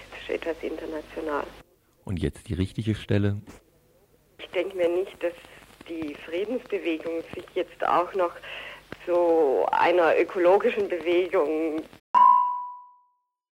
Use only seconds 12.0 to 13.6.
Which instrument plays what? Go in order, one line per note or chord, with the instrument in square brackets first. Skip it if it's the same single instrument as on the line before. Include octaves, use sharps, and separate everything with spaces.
[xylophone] B5 C6